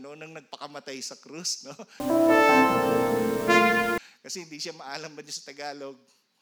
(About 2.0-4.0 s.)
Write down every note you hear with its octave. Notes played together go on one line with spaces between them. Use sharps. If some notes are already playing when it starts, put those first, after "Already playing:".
Already playing: C4 D4
E4
D4 A4
C4
A#3
A#3
A3
A3
A3
A#3 F4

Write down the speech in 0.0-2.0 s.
no, nang nagpakamatay sa krus, no?